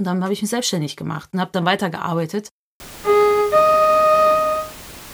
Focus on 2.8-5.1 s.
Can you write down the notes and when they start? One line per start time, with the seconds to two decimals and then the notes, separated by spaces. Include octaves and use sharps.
3.06 G#4
3.53 D#5